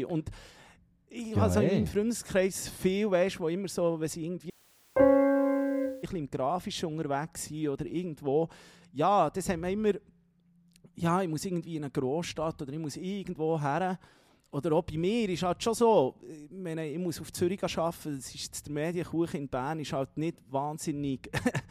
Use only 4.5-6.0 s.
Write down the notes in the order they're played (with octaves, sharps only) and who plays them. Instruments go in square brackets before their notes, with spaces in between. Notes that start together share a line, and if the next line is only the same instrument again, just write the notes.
[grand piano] C#4 C5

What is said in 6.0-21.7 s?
bisschen im Grafischen unterwegs sind oder irgendwo, ja, das haben wir immer, ja, ich muss irgendwie in eine Großstadt oder ich muss irgendwo her. Oder auch bei mir ist halt schon so, ich, meine, ich muss auf Zürich arbeiten, das ist der Medienkuchen in Bern ist halt nicht wahnsinnig